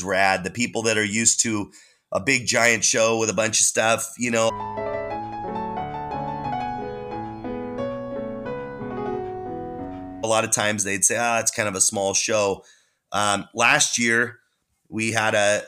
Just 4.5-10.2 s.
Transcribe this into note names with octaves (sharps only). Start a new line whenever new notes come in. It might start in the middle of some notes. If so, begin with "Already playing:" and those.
Already playing: G#2 B5
A5
G#3 C#4 E5
D5
E5
A2 G#5
G#5
F#3 A3
A5
D2 F#5
A5
D3 A3 C#4 G#5
A5
B2 G#5
F#5
G#5
G#3 B3
A2 G#5
G#3 B3
B2 C#5
A3 C#4
C#2 B4
B2 G#3
F#4
G#4
F#4
G#2
E3 B3
F#2